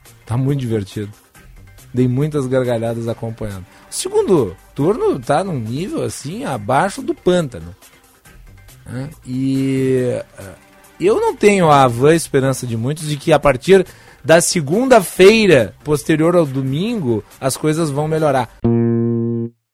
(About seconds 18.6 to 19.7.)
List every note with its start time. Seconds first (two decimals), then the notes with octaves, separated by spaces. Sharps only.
18.64 A#2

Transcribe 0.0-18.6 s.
Tá muito divertido. Dei muitas gargalhadas acompanhando. O segundo turno tá num nível assim abaixo do pântano. Né? E uh, eu não tenho a vã esperança de muitos de que a partir da segunda-feira posterior ao domingo as coisas vão melhorar.